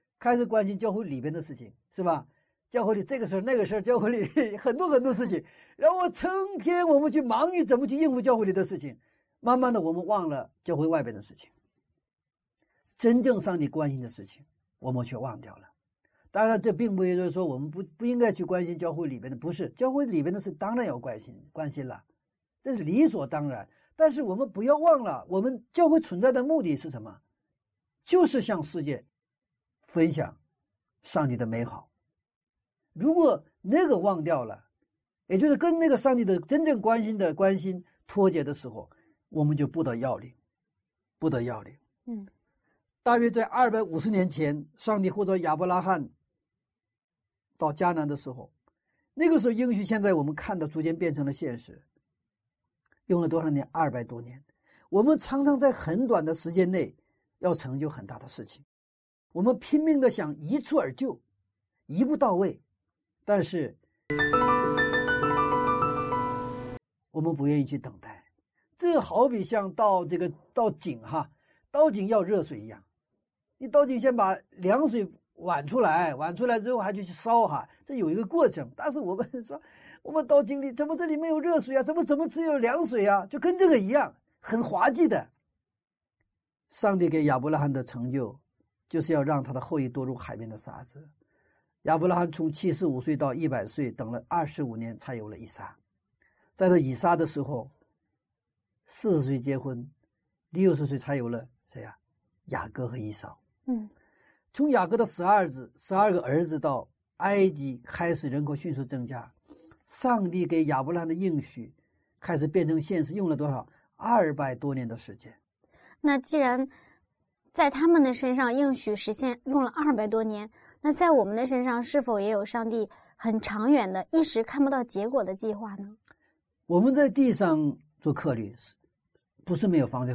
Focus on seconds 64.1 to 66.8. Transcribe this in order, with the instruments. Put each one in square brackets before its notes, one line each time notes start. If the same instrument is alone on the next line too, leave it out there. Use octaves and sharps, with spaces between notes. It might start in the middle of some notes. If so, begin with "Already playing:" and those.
Already playing: [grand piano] D3 B6
A6
B3 E6
B5
D6
D3
A6
B3 A6
F#6
D3 E6
B5
D6
B3 B5
D6
D3 E6
D6
B3 B5